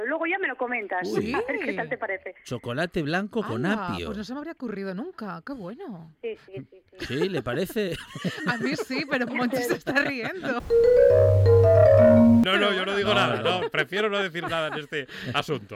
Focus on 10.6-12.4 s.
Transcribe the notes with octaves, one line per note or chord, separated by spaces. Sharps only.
A#4
B4
C#5
G2 D#5
G2
G2 A#4
G#2 E5
D#5
G#2 C#5
A#3 D#5
A#3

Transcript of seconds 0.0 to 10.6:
Luego ya me lo comentas. Uy. A ver qué tal te parece. Chocolate blanco con Anda, apio. Pues no se me habría ocurrido nunca. Qué bueno. Sí, sí, sí. sí. Sí, ¿le parece? A mí sí, pero Monchi se está riendo.